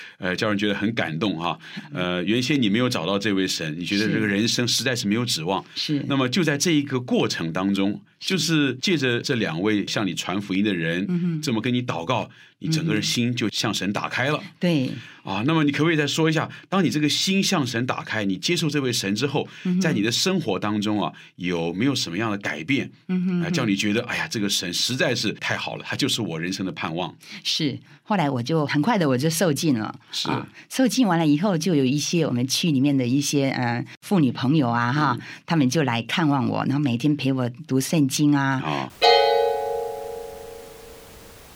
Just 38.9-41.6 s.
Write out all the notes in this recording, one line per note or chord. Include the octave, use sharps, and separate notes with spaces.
A4 A#4 C#5 F5 F#5 G#5